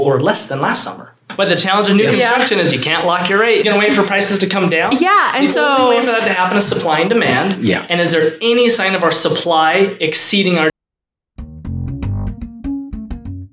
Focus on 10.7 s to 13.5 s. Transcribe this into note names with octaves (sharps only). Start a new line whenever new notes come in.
D#2
F1
C#2
G1
A#3
A#3
C#4
A3
A#3
F#2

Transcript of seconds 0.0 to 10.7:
or less than last summer. But the challenge of new Yeah. construction is you can't lock your rate. You're gonna wait for prices to come down. Yeah, and the so- only way for that to happen is supply and demand. Yeah. And is there any sign of our supply exceeding our